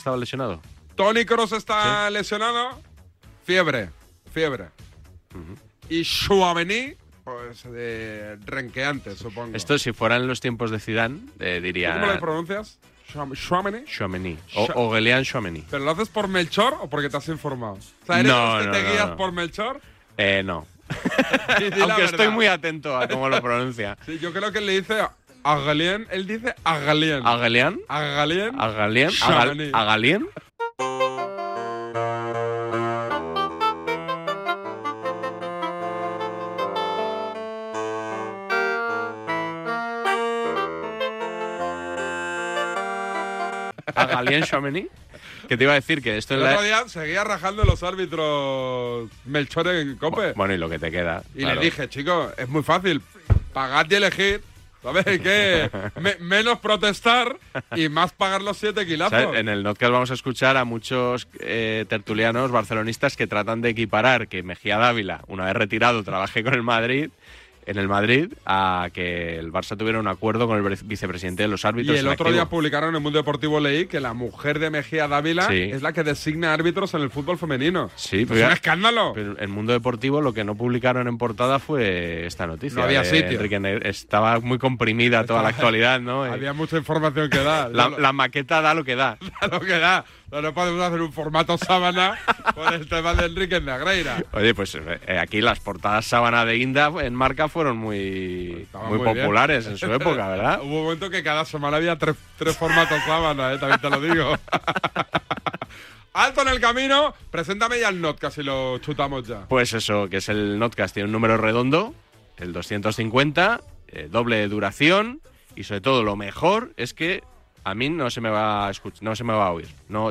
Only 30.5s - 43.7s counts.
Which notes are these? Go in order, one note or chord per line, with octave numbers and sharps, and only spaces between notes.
A#4
C3 C5
C5
G3 F4
F4
A#2
A#2
A#2
A#2
E2 D4
G4
E2
A4
E3 A#4
C5
G3 D5
F4
A2 E4
D4
F3 C4
C4
F3 C4
E4
A2 F4
F4
F3 A4
C5
G2 C5
A4
A3
A3
A2
G3
A#3 G4
A2
E3 E4
A#3
A#3 G4
E2
G4
A3 A#4
C5
F3 A#4
A4
F2 F4
F3 G4
A#3
D5
G3 D5
A#3 E4
F4
G3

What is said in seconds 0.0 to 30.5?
estaba lesionado. Tony Cross está lesionado, fiebre, fiebre. Y Chouameni, pues de renqueante, supongo. Esto, si fueran los tiempos de Zidane, eh, diría... ¿Cómo lo pronuncias? Chouam- Chouameni. Chouameni. O, o Guelian Chouameni. ¿Pero lo haces por Melchor o porque te has informado? O sea, ¿eres No, que no, te no, guías no. por Melchor? Eh, no. Aunque estoy muy atento a cómo lo pronuncia. Sí, yo creo que le dice Agalien. Él dice Agalien. Agalien. ¿Agalien? ¿Agalien?